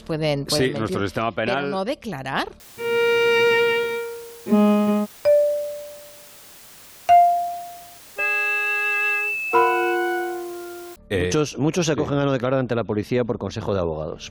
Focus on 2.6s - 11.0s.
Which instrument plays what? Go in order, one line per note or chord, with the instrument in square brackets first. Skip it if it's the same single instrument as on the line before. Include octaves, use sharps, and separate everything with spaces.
[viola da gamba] A#4
G#3
[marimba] D5
F5
[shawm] G#4 [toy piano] D5 [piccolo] E7
[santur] F4 [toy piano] A#4 B5 [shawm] F#5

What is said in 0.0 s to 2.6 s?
pueden, pueden Sí, mentir. nuestro sistema penal- Pero no declarar.